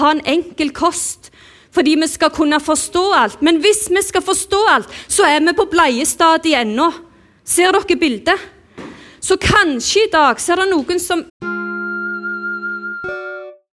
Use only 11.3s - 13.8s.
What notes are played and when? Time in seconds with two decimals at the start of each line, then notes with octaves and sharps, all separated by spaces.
11.42 G#3 F4 F6
13.04 F#4 D5